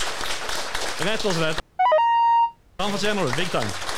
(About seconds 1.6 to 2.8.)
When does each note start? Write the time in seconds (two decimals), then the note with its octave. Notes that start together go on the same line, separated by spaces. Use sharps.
1.79 F#5
1.85 B5
1.92 D#5
1.98 A#5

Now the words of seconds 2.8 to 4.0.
Han fortjener det. Big time.